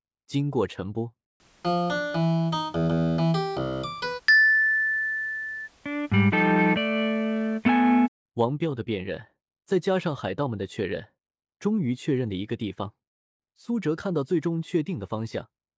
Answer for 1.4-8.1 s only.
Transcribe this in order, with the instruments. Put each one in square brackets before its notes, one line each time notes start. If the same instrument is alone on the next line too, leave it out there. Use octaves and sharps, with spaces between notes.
[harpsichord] F3
D4
E3
D#4
E2
E2
E3
G4
C2
D6
B4
[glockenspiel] A6
[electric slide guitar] D4
G#2 G3
F3 G3 D#4 G4 A4
A3 D5
A3 B3 A4 F5 G#5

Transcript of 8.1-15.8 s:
王彪的辨认，再加上海盗们的确认，终于确认了一个地方。苏哲看到最终确定的方向，